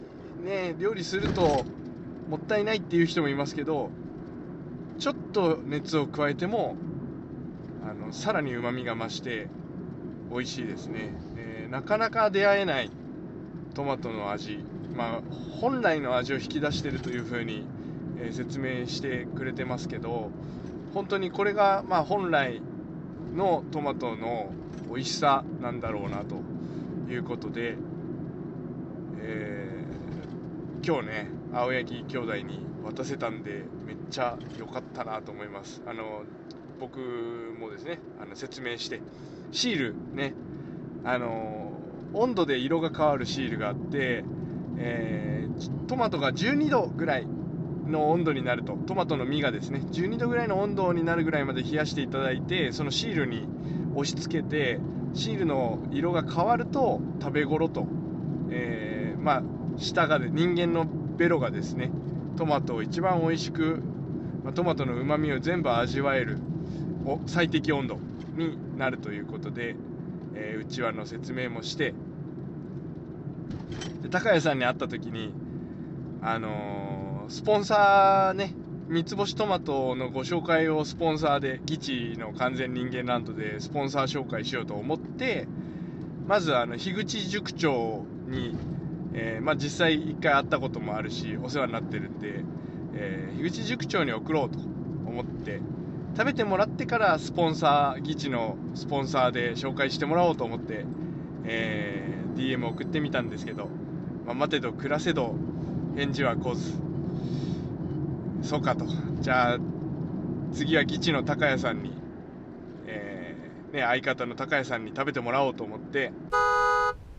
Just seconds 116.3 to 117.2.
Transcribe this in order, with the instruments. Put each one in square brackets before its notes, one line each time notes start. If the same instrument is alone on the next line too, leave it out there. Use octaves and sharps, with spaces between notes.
[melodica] G#4 B4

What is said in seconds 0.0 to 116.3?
ね料理するともったいないっていう人もいますけどちょっと熱を加えてもあのさらにうまみが増して美味しいですね、えーなかなか出会えないトマトの味、まあ、本来の味を引き出してるというふうに、えー説明してくれてますけど本当にこれが、まあ、本来のトマトの美味しさなんだろうなということで、えー今日ね青柳兄弟に渡せたんでめっちゃ良かったなと思います。あの僕もですねあの説明してシールねあの温度で色が変わるシールがあって、えートマトが12度ぐらいの温度になるとトマトの実がですね12度ぐらいの温度になるぐらいまで冷やしていただいてそのシールに 押し付けてシールの色が変わると食べ頃と、えーまあ舌がで人間のベロがですねトマトを一番美味しく、まあトマトの旨味を全部味わえる最適温度になるということで、えー、うちわの説明もしてで高谷さんに会った時にあのー、スポンサーね三つ星トマトのご紹介をスポンサーで、ギチの完全人間ランドでスポンサー紹介しようと思って、まずあの、樋口塾長に、えー、まあ、実際一回会ったこともあるし、お世話になってるんで、えー、樋口塾長に送ろうと思って、食べてもらってからスポンサー、ギチのスポンサーで紹介してもらおうと思って、えー、DM 送ってみたんですけど、まあ、待てど暮らせど返事は来ず、そうかと。じゃあ、次は基地の高谷さんに、えー、ね、相方の高谷さんに食べてもらおうと思って、